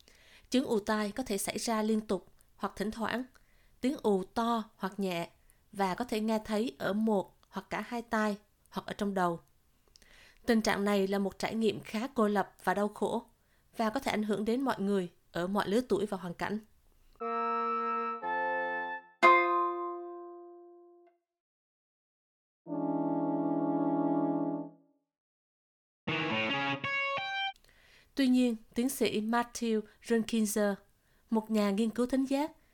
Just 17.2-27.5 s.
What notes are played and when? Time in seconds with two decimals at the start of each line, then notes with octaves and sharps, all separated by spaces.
17.21 A#3 E6
18.23 F3 C4 A4 A5
19.23 F4 C5 D#6
22.69 E3 G#3 C#4 D4
26.08 D#3 E3
26.31 A2
26.49 C#4 G#4
26.84 C#5
27.18 G5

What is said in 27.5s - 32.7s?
Tuy nhiên, tiến sĩ Matthew Runkinzer, một nhà nghiên cứu thính giác